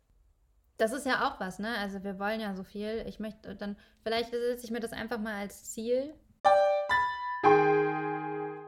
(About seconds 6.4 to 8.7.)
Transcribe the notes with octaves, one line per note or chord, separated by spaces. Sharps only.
D5 G5
B5 A6
D#3 G#4 G5 C6